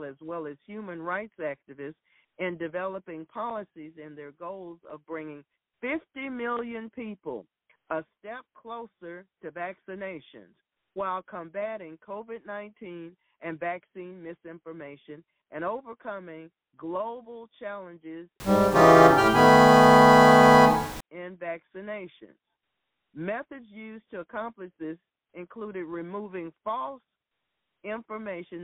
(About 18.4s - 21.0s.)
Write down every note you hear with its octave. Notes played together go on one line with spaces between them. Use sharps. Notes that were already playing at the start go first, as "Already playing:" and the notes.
G#2 G3
C#3 E3 C#4 D#4 F4 G4
A2 G4 G5 F6
D#3 A3 B3 G#5 B5